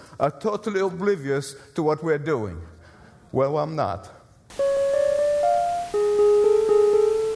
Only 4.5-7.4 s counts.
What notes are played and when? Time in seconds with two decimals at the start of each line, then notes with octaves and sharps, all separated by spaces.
4.59 C#5
4.76 C#5
4.94 D5
5.19 D5
5.43 F5
5.94 G#4
6.19 G#4
6.44 A4
6.69 G#4
6.93 A4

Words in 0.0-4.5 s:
are totally oblivious to what we're doing. Well, I'm not.